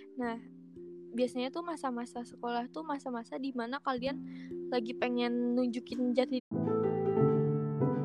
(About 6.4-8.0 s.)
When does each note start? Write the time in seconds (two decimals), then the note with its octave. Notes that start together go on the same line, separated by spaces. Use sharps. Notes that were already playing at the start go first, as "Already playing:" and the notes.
6.51 A2 E3 B3
6.67 A4
6.83 G4
7.06 G4
7.16 D3 A3 A4
7.80 D3 G3 B3 B4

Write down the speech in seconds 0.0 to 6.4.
Nah biasanya tuh masa-masa sekolah tuh masa-masa di mana kalian lagi pengen nunjukin jati